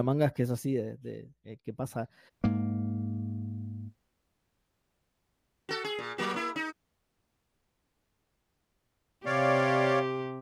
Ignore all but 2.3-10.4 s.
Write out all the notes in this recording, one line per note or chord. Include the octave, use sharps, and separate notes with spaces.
G#2 A#3
F#4 A4
G#4
A#2
F#3 A#3 F#4
A#3 E4
D#4
C3 G4 C#5 D5 F5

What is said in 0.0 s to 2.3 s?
de mangas que es así, de, de- eh, que pasa,